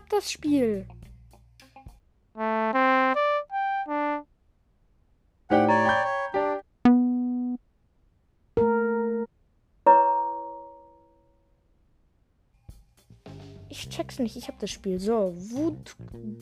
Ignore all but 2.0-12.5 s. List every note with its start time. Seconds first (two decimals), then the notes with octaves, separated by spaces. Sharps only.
2.38 A3
2.74 C4
3.15 D5
3.52 G5
3.88 D4
5.50 A2 D#4 G4 C5 D5 F#5 G5
5.69 C#5 D5 A#5
5.85 G5 B5 G6
6.04 C#5
6.34 D4 G4 D5
6.85 B3
8.57 A3 A#4
9.86 E4 B4 C#5 A#5 C#6 D6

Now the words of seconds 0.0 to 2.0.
hab das Spiel.